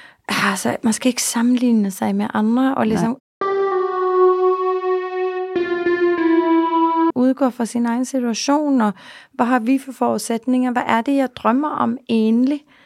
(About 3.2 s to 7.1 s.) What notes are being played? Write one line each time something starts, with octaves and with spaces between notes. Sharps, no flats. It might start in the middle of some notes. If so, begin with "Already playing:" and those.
G4
F#4
F4
F4
E4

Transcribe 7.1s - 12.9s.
udgå fra sin egen situation, og hvad har vi for forudsætninger, hvad er det, jeg drømmer om egentlig?